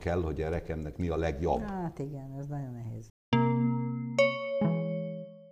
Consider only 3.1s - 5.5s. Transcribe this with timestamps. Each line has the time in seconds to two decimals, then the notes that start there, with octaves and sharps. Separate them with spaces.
3.33 C3 A#3
4.19 C#5
4.61 E3 G#3